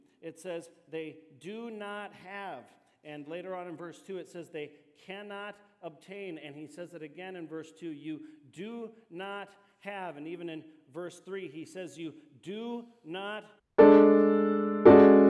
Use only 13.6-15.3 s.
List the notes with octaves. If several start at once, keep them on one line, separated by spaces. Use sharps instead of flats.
G#3 D4 A4 D5
G#3 C#4 F#4 A4 D5